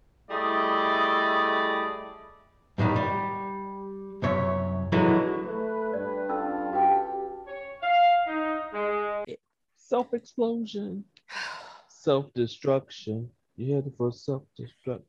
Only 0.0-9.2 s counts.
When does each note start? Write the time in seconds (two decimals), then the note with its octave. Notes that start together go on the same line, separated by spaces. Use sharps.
0.30 G3 A3 E4 G#4 D5 D#5
2.78 F#2 A2 D#3 G3 D#4
2.96 G3
4.22 C2 F#2 C#5 E5
4.92 D3 E3 F#3 G#3 E4 F#4
5.45 A3 B4
5.93 G2 D5
6.29 C#4 F4 A4 A5 E6
6.73 F#4 G4 B4 G5
7.47 C#5
7.82 F5
8.26 D#4
8.74 G#3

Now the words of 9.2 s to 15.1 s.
it self explosion, self destruction. You had it for self destruct.